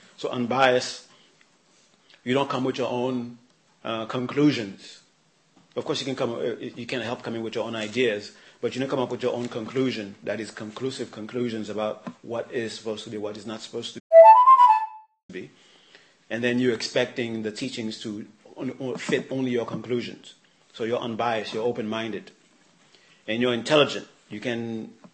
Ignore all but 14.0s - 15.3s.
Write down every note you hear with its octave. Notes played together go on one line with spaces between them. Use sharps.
E5
A5
B5
C6
B5
A5